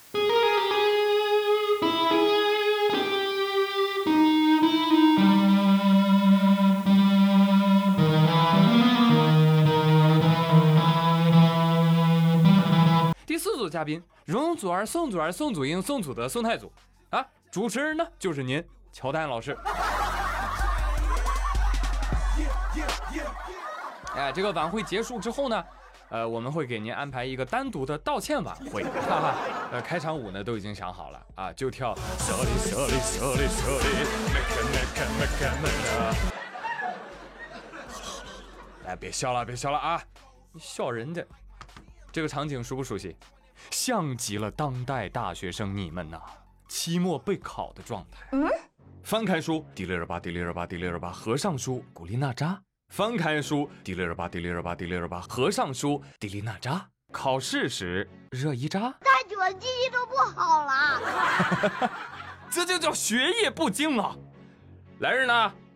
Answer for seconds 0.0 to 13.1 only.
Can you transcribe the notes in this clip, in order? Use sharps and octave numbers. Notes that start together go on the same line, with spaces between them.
G#4
A#4
G#4
G4
G#4
E4
G#4
G#4
G4
D#4
E4
D#4
G3
G3
D#3
E3
G3
A#3
B3
A#3
D#3
D#3
E3
D#3
E3
E3
G3
E3
E3
E3